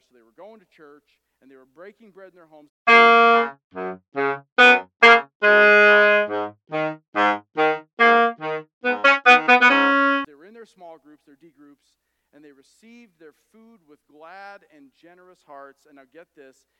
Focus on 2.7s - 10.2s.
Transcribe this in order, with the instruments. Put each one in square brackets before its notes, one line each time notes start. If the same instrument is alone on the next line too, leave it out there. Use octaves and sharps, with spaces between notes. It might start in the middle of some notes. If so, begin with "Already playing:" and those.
[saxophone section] F#2 A#3
C#3
F#2
C#3
F#2 B3
C#3 A#3
F#2 G#3
C#3
G#2
D#3
G#2
D#3
G#2 A#3
D#3
G#2 B3
C#4
D#3 B3
B3
B3
G#2 C#4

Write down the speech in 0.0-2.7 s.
So they were going to church and they were breaking bread in their homes.